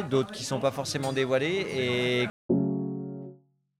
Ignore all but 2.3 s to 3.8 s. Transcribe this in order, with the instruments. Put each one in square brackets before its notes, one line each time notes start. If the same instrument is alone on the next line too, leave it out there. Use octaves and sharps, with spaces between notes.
[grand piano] C#3 F#3 A3 C#4